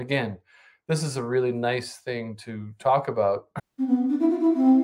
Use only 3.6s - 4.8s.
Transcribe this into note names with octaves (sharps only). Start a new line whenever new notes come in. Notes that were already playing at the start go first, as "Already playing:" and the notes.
C4
B3
D4
E4
F4
E4
C4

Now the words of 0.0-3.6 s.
Again, this is a really nice thing to talk about.